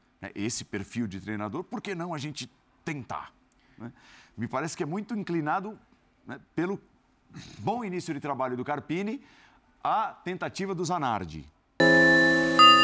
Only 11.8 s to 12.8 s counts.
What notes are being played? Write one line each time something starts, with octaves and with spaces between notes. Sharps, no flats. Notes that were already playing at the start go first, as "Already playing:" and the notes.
Already playing: E3 C4 E4 G#4 C#5 A6
D#6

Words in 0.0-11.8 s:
né, esse perfil de treinador, por que não a gente tentar? Né? Me parece que é muito inclinado né, pelo bom início de trabalho do Carpini, a tentativa do Zanardi,